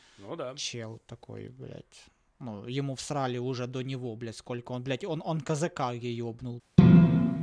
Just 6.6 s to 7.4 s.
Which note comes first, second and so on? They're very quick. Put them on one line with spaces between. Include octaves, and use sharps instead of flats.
E3 C4 A#3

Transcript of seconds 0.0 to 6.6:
Ну да. Чел такой, блядь. Ну, ему всрали уже до него, блядь, сколько он, блядь, он, он казака ей ёбнул,